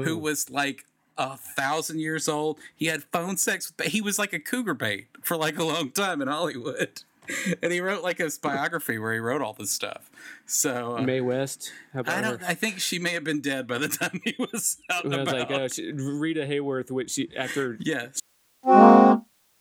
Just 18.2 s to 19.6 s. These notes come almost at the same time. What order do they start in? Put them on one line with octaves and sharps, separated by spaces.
C4 F#4 G#3 A#3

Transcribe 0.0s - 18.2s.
who oh. was like a thousand years old. He had phone sex. With, he was like a cougar bait for like a long time in Hollywood. And he wrote like his biography where he wrote all this stuff. So uh, Mae West. How about I don't. her? I think she may have been dead by the time he was out and I was like, uh, she, Rita Hayworth, which she after Yes.